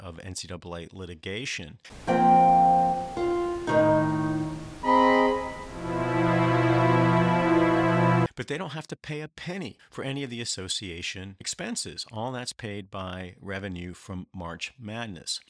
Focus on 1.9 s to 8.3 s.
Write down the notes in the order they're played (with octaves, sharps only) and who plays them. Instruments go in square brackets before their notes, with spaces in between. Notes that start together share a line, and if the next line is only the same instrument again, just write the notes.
[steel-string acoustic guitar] F3 A#3 C4 G5
F4
A2 D#3 D#4
[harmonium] C4 G#4 D#5 [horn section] A#5 B5
[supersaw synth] B2 F3 E4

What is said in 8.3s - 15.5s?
But they don't have to pay a penny for any of the association expenses. All that's paid by revenue from March Madness.